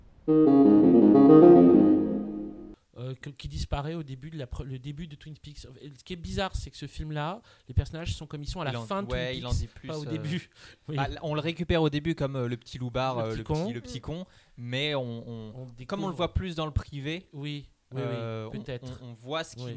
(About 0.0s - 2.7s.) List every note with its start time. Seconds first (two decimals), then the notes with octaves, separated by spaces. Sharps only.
0.28 D#3
0.46 C#3
0.65 G#2
0.82 F2
0.93 A#2
1.01 G#2
1.14 C#3
1.28 D#3
1.42 F3
1.55 F2
1.68 F2
1.73 G#2